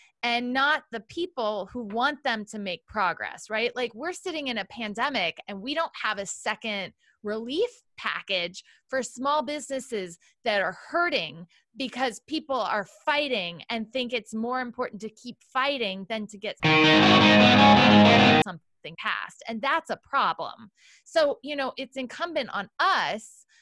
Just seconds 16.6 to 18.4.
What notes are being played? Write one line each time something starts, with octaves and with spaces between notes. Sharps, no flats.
D#3
D#4
G#2
F#4
G#2 D#4
B3
G#2
C#4
G#2 B3
G#3
D#3 A#3
B3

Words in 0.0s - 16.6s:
and not the people who want them to make progress, right? Like we're sitting in a pandemic and we don't have a second relief package for small businesses that are hurting because people are fighting and think it's more important to keep fighting than to get